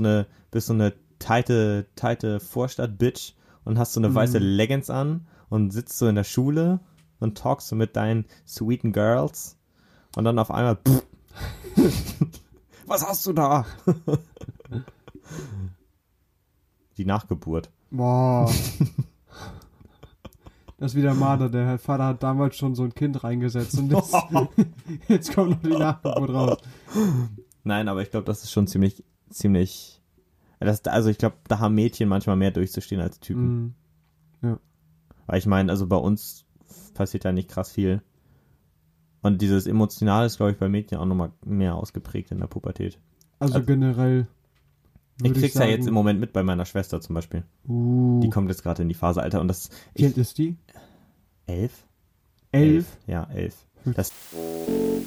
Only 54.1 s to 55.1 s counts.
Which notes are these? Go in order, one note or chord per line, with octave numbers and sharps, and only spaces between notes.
E2
F#1 A4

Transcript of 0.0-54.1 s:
eine, bist so eine teite, teite Vorstadt-Bitch und hast so eine weiße Leggings an und sitzt so in der Schule und talkst so mit deinen sweeten Girls und dann auf einmal, pff, was hast du da? Die Nachgeburt. Boah. Das ist wieder Marder, der Vater hat damals schon so ein Kind reingesetzt und jetzt, jetzt kommt noch die Nachgeburt raus. Nein, aber ich glaube, das ist schon ziemlich, ziemlich. Das, also ich glaube, da haben Mädchen manchmal mehr durchzustehen als Typen. Mhm. Weil ich meine, also bei uns passiert ja nicht krass viel. Und dieses Emotionale ist, glaube ich, bei Mädchen auch nochmal mehr ausgeprägt in der Pubertät. Also Also- generell. Ich krieg's ja sagen, jetzt im Moment mit bei meiner Schwester zum Beispiel. Uh, Die kommt jetzt gerade in die Phase, Alter, und das. wie alt ist die? elf? Elf? Ja, elf. Das